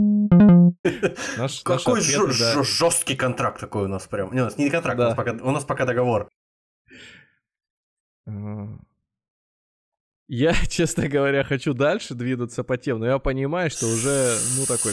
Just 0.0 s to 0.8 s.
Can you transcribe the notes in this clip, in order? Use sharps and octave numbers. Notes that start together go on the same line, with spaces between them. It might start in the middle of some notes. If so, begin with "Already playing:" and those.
Already playing: G#3
F3
G#3
F3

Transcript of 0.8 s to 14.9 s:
Наш- Какой ответы, да. жесткий контракт такой у нас прям. Не, у нас не контракт, Да. у, нас пока, у нас пока договор. Я, честно говоря, хочу дальше двигаться по тем, но я понимаю, что уже, ну, такой